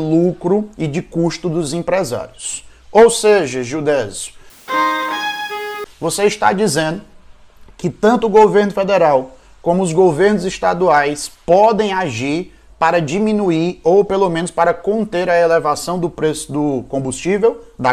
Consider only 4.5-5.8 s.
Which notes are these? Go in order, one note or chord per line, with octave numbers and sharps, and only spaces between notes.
D#4 C5
G#5
G#4